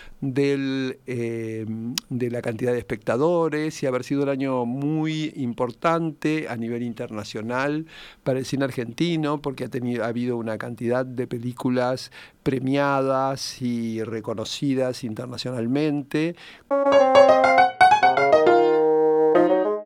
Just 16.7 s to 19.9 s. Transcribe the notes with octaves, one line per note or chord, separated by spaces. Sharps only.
C#4
C#4
C#5
C4
C#5
D#5
F5
F#5
F#5
G#5
C3 F#5
C#3 F5
D#3 D#5
F4
F3 D#4
F#3
G#3